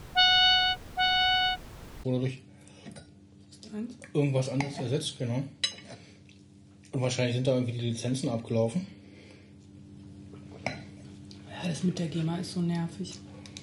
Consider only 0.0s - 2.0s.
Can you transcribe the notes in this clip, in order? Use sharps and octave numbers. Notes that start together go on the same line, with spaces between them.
F#5
F#5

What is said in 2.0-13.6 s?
wurde durch Eins. irgendwas anderes ersetzt, genau. Und wahrscheinlich sind da irgendwie die Lizenzen abgelaufen. Ja, das mit der GEMA ist so nervig.